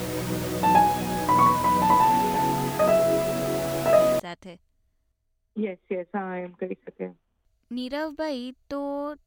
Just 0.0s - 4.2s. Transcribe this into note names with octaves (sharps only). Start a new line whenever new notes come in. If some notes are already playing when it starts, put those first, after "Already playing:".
Already playing: E2 B2 F#3 B3 D#4
A5
G#5
B5
C#6
B5
B5
C#3 F#3 B3 E4 G#4 A5
B5
A5
A5
D#5
E5
E5
D#5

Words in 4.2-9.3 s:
સાથે? યસ યસ હા એમ કહી શકે. નીરવભાઈ તો